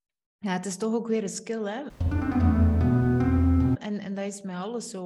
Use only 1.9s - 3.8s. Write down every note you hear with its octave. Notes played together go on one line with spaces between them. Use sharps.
F2
D4
C4
B3
E2 A3
B2 B3
E2 C4
B2